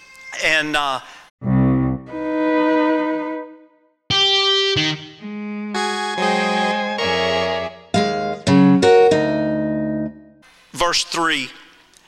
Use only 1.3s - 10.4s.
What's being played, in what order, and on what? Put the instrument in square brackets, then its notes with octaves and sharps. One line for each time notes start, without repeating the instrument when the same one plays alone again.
[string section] C2
[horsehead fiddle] D#4 B4
[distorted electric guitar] G4
D#3
[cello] G#3
[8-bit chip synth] F#4 G#4 G#6 [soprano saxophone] G#5
[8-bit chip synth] F#3 G#4 [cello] G#3 C5 [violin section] D#5 G5
[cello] F2 C#5 [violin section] G#4 D5 E5 [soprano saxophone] A#4 [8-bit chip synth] C#6
[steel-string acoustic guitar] D#2 G#3 F5
C#3 F#3
F#4 A#4 C#5
D2 D#4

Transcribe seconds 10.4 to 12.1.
verse 3,